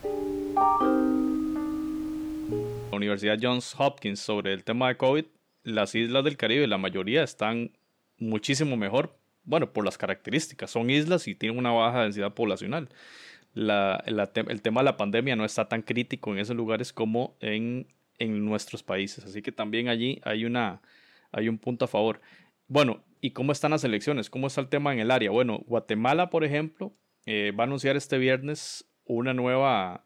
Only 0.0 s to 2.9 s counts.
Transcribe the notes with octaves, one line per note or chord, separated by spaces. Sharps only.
D4 G4 G#4
G5 A#5 D6
C4 D#4 G4 A#4 C5
D4
A#2 G#4